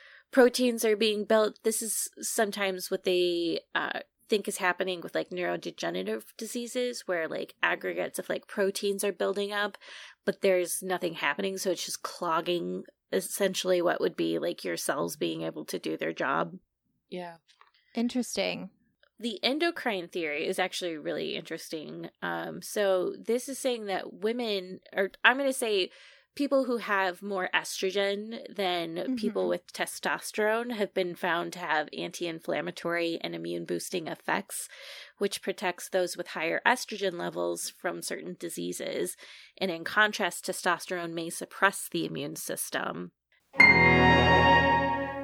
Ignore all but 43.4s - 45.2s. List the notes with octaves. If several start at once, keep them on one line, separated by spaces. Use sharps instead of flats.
E2 B2 C#4 A#5 C7